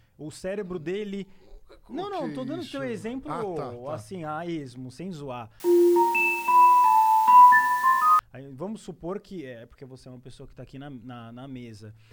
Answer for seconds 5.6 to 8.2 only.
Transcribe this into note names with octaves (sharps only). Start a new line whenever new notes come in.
F4
A#5
E7
B5
A5
B5
A6
C6
D#6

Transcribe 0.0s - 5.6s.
O cérebro dele. Não, não, tô dando isso? teu exemplo Ah, tá, tá. assim, a esmo, sem zoar.